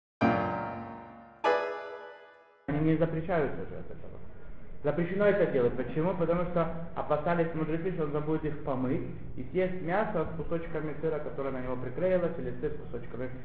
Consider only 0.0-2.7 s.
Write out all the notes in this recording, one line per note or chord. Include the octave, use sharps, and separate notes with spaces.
C#2 F#2 A#2 D4 F4 G5
G#4 B4 D5 E5 G#5 A5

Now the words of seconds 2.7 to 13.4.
Они не запрещаются же от этого. Запрещено это делать. Почему? Потому что опасались мудрецы, что он забудет их помыть и съесть мясо с кусочками сыра, которое на него приклеилось, или сыр с кусочками